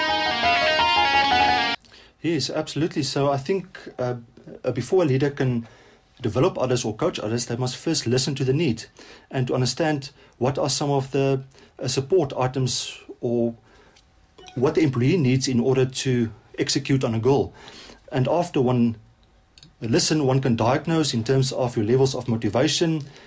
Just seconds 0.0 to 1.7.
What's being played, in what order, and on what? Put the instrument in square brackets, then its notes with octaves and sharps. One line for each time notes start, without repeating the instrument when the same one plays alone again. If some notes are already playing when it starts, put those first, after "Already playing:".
Already playing: [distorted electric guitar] D#4 [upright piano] B5
[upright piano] G#5
F#5
[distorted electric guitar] A#3
[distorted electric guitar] B3 [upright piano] F5
[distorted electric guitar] C#4
[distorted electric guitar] D#4 [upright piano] D#5
[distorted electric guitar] F4 [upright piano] A#5
[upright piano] G#5
[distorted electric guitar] C#4
[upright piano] G#5
[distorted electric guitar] C#4
[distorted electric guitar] B3 [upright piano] F#5
[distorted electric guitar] C#4 [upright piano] G#5
[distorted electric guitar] B3 [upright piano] F#5
[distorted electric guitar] A#3